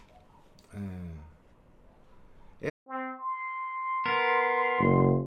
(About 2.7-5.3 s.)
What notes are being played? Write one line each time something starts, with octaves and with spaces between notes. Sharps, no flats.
C4
C6
B3 A#4
F#1